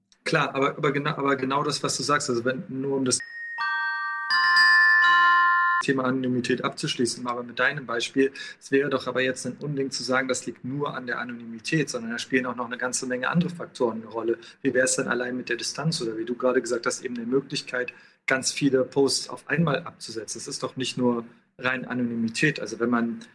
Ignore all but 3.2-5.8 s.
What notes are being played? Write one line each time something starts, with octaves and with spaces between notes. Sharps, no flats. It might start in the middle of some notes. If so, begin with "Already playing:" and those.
Already playing: A#6
A#5 D6 G6
C6 F6 A6
A#6
A6
C6 F6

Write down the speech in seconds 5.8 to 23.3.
Thema Anonymität abzuschließen, aber mit deinem Beispiel, es wäre doch aber jetzt ein Unding zu sagen, das liegt nur an der Anonymität, sondern da spielen auch noch eine ganze Menge andere Faktoren eine Rolle. Wie wäre es denn allein mit der Distanz oder wie du gerade gesagt hast, eben eine Möglichkeit, ganz viele Posts auf einmal abzusetzen. Es ist doch nicht nur rein Anonymität. Also wenn man